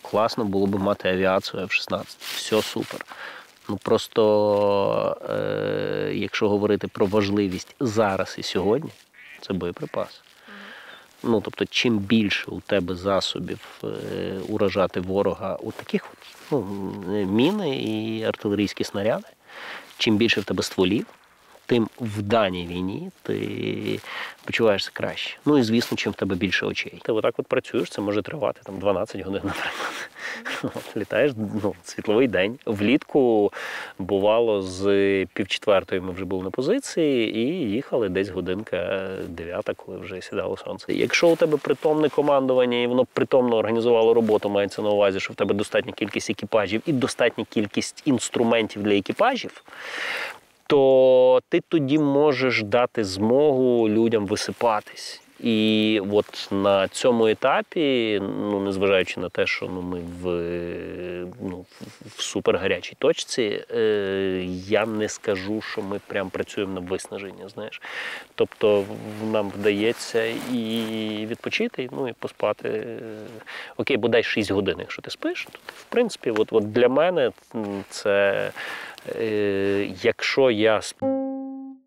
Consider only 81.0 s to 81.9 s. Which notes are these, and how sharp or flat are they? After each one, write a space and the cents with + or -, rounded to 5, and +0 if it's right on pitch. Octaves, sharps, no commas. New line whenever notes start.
C4 +40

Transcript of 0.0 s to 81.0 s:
Класно було б мати авіацію F-16. Все супер. Ну просто е, якщо говорити про важливість зараз і сьогодні, це боєприпас. Ну, тобто, чим більше у тебе засобів е, уражати ворога у таких ну, міни і артилерійські снаряди, чим більше в тебе стволів, тим в даній війні ти почуваєшся краще. Ну і звісно, чим в тебе більше очей. Ти отак от працюєш, це може тривати там 12 годин, наприклад. Літаєш ну, світловий день. Влітку бувало з півчетвертої ми вже були на позиції і їхали десь годинка дев'ята, коли вже сідало сонце. Якщо у тебе притомне командування і воно притомно організувало роботу, мається на увазі, що в тебе достатня кількість екіпажів і достатня кількість інструментів для екіпажів, то ти тоді можеш дати змогу людям висипатись. І от на цьому етапі, ну незважаючи на те, що ну ми в ну, в супергарячій точці, е, я не скажу, що ми прям працюємо на виснаження. Знаєш, тобто нам вдається і відпочити, ну і поспати. Окей, бодай 6 годин, якщо ти спиш, то в принципі, от, от для мене це. Е, якщо я